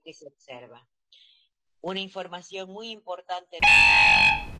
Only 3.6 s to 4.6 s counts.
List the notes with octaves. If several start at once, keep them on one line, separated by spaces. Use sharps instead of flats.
G#5 A5